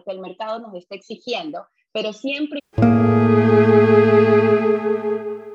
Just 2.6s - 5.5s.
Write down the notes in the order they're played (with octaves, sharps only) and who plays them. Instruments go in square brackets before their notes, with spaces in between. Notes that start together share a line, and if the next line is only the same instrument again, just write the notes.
[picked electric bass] A2 A#3 [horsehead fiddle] A3 G#4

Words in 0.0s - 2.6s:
que el mercado nos está exigiendo, pero siempre